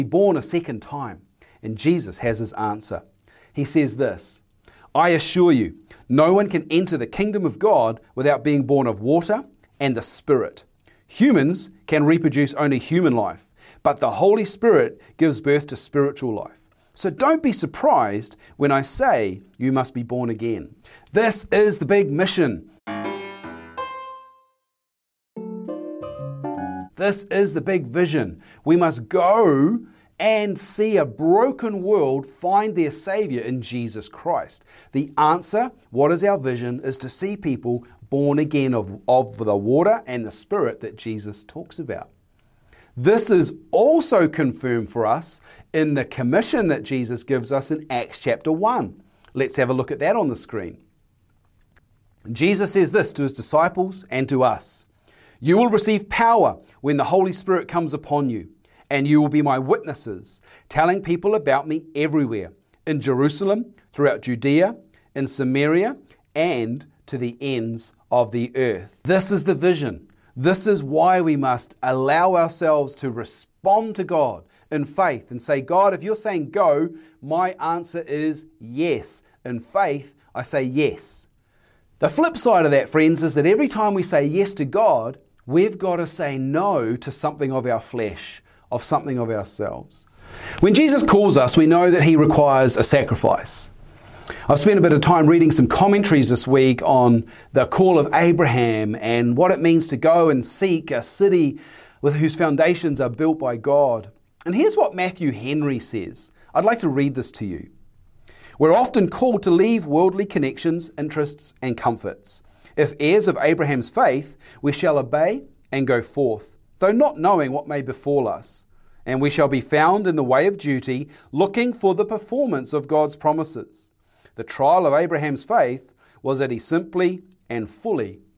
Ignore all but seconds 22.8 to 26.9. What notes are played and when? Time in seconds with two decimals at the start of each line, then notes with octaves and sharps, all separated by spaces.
22.87 G#1
23.04 G3
23.43 E2
23.77 C5
25.37 F#3 A3 A4
25.68 D#4 F4 C5 D5
26.01 C#2 G2 C5 D5 D#6
26.19 C#3
26.44 D4 F#4 D5 F5 G5 A5
26.57 F2 F#3 C#4 F#5 G#5 F#6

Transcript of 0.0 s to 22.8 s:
born a second time? And Jesus has his answer. He says this I assure you, no one can enter the kingdom of God without being born of water and the Spirit. Humans can reproduce only human life, but the Holy Spirit gives birth to spiritual life. So don't be surprised when I say you must be born again. This is the big mission.